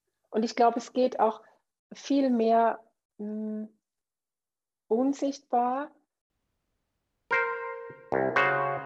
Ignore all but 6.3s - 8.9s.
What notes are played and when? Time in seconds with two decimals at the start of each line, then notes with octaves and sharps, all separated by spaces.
7.31 A#4 C5
8.12 C2
8.36 C#3 F#4 C5